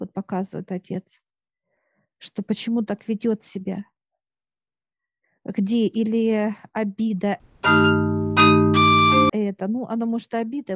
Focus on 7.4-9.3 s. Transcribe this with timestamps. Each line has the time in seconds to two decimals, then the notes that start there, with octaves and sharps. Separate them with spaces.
7.64 G2 D#3 A3 D#4 G4 F6
8.37 G2 D#3 A3 D#4 G4 D#6
8.74 D6
9.10 A3 D4 G4 C5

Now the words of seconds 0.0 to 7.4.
вот показывает отец, что почему так ведет себя. Где или обида